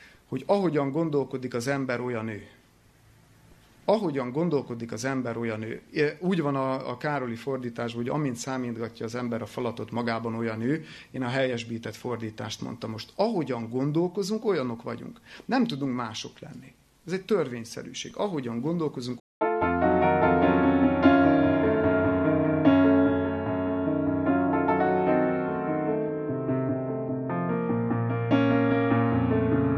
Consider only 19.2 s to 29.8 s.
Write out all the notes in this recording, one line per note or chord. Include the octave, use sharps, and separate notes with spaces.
A3 F4 A4
F2 F4 A4
F#3 D#4 F#4
D#3 F#4 A#4
F2 F4 A4
F#3 C#4 F4
F2 C#4
D#3 C#4
F#2 C#4 F4
D#3
F#2
A3
F#2
F#2
D#3
D#3
F#2 C#4
A3
F#2
A3
F#2
A3
D#3
F#2
F#3 C#4 F4
D#3
F4 A4
F#3 A4
D#4 F#4
F#3
D#3 C4 D#4
D#3
A3
D#3
A3
A3
C3
C3
C3
A3
C3
F3
A#3
A#2
A#2
A#3
A#3 C#4
A#3
A#3
A#2
F2
A3
C#3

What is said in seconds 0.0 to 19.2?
hogy ahogyan gondolkodik az ember, olyan ő. Ahogyan gondolkodik az ember, olyan ő. Úgy van a, a Károli fordítás, hogy amint számítgatja az ember a falatot magában, olyan ő. Én a helyesbített fordítást mondtam most. Ahogyan gondolkozunk, olyanok vagyunk. Nem tudunk mások lenni. Ez egy törvényszerűség. Ahogyan gondolkozunk,